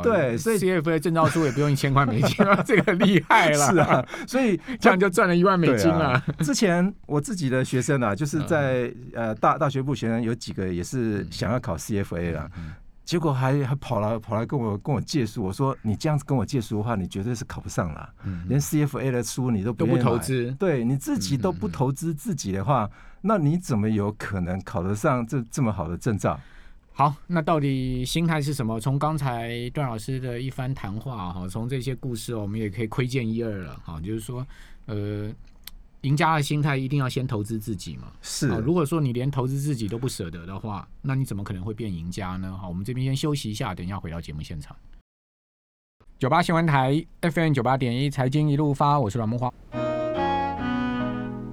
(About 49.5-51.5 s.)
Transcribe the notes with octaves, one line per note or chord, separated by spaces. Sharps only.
B2 A#3 D#4 F4
F2 F3 A#3 C#4 F4
C#2 B2 F#3 B3 C#4
B2 G#3 D#4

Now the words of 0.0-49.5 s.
对，所以 CFA 证照书也不用一千块美金，这个厉害了。是啊，所以 这样就赚了一万美金啊。之前我自己的学生啊，就是在呃大大学部学生有几个也是想要考 CFA 了。结果还还跑来跑来跟我跟我借书，我说你这样子跟我借书的话，你绝对是考不上了。连 CFA 的书你都都不投资，对你自己都不投资自己的话，那你怎么有可能考得上这这么好的证照？好，那到底心态是什么？从刚才段老师的一番谈话哈，从这些故事，我们也可以窥见一二了哈。就是说，呃。赢家的心态一定要先投资自己嘛？是。如果说你连投资自己都不舍得的话，那你怎么可能会变赢家呢？好，我们这边先休息一下，等一下回到节目现场。九八新闻台 FM 九八点一财经一路发，我是阮木华。